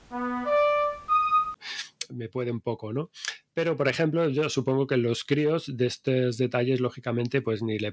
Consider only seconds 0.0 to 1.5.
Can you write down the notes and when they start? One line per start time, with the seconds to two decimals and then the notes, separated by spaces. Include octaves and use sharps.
0.12 B3
0.46 D5
1.09 D#6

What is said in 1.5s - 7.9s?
me puede un poco, ¿no? Pero, por ejemplo, yo supongo que los críos de estos detalles, lógicamente, pues ni le